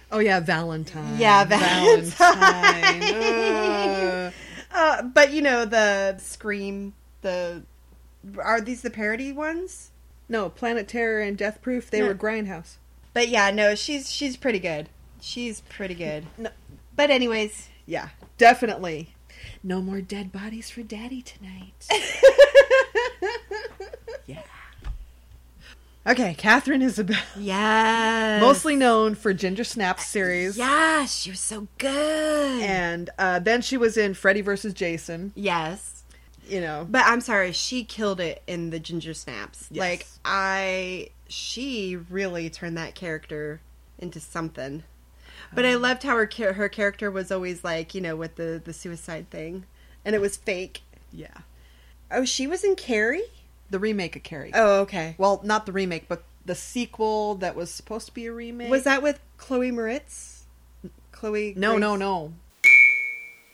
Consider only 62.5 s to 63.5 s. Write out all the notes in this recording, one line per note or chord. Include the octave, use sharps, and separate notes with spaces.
C#7 D7